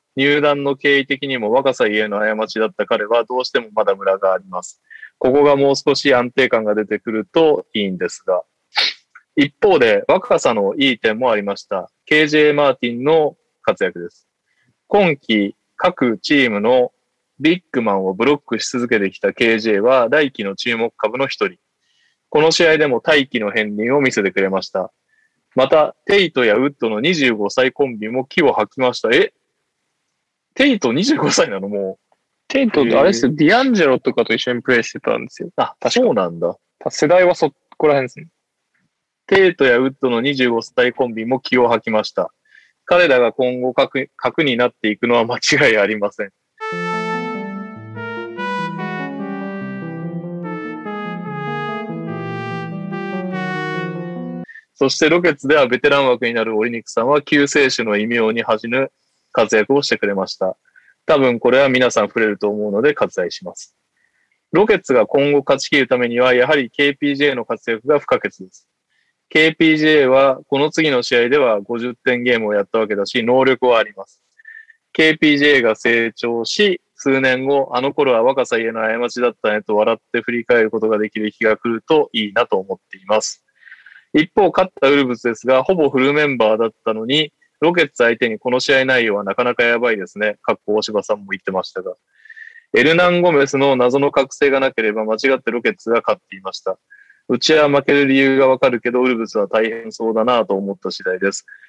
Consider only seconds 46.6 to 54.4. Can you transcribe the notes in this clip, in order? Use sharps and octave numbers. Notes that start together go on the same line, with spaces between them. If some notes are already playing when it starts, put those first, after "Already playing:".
Already playing: A4
F3
A3
B3
G3
A3
A2
A3 A#4
F4
G3 B4
E3
G#3 F#4
C#4
G3 G4
G3
C3
E3
F3
F3
D#4 A4
A#3
G#3 G#4
F3
D3 G#4
A#3
A3
E3
A#2 G4
A3
E3
G3
F4 G4
F#3
D#3 F#4
D#3
F3
F3
B3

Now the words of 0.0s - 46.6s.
入団の経緯的にも若さゆえの過ちだった彼はどうしてもまだムラがあります。ここがもう少し安定感が出てくるといいんですが、一方で若さのいい点もありました。KJ マーティンの活躍です。今季各チームの ビッグマンをブロックし続けてきた KJ は来季の注目株の一人。この試合でも大気の片鱗を見せてくれました。また、テイトやウッドの25歳コンビも気を吐きました。え？テイト25歳なの？もテイトってあれですよ、ディアンジェロとかと一緒にプレイしてたんですよ。う。あ、そうなんだ。世代はそこら辺ですね。テイトやウッドの25歳コンビも気を吐きました。彼らが今後核核になっていくのは間違いありません。